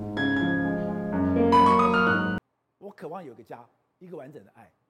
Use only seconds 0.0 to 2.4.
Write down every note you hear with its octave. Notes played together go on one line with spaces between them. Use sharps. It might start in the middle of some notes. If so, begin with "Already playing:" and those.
Already playing: G#2
C#3 G#6
F3 G#6
G#3
G#3
F#2
A#3
B5
F#3
C#6
F#3 D#6
F6
G#2 F#6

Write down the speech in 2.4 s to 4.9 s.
我渴望有个家，一个完整的爱。